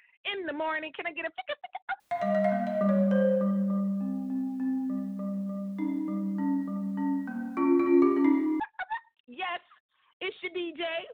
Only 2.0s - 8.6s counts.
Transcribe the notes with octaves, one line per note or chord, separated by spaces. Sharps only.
F5
G3 D#5
D#5
F5
A#3
D#5
G3
C#5
G3 C5
G3
G3
C4
C4
C4
G3
G3
G3
C#4 D#4
G3
C#4
G3
C#4
A#3
C#4 F4
F4
C#4
G4
C#4
D#4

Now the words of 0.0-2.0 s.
in the morning. Can I get a